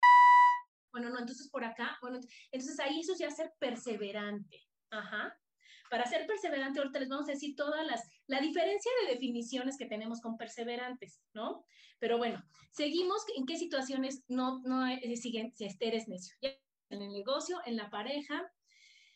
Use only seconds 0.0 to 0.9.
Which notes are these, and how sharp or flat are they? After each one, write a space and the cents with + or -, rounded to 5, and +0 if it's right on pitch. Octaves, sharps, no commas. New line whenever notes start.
B5 -10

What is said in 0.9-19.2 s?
bueno, no, entonces por acá, bueno, entonces ahí eso es ya ser perseverante. Ajá. Para ser perseverante, ahorita les vamos a decir todas las, la diferencia de definiciones que tenemos con perseverantes, ¿no? Pero bueno, seguimos en qué situaciones no, no eh, siguen si eres necio. Ya en el negocio, en la pareja.